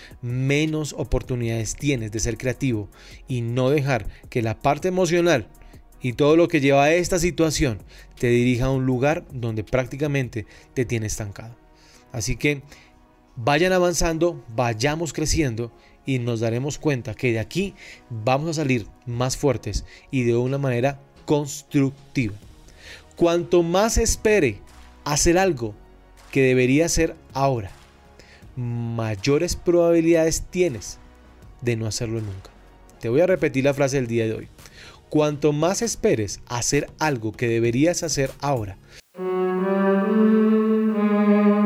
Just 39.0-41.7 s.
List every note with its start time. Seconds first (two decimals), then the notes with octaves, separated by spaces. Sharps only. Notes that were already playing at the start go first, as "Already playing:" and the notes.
39.17 F#3
39.61 G3
40.04 A3
40.92 G#3